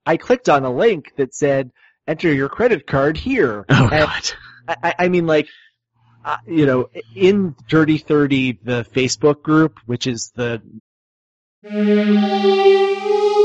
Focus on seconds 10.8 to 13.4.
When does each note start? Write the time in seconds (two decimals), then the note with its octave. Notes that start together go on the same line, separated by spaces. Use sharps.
11.62 G#3
12.06 G4
12.95 G#4